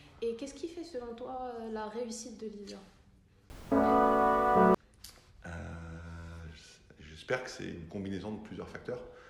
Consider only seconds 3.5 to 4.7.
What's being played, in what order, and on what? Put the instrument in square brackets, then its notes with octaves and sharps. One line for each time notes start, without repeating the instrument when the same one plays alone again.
[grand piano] A3 C#4 [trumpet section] B3 F#4 B4 D5
[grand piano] F#3 A3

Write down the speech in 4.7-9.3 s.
Euh, J'espère que c'est une combinaison de plusieurs facteurs.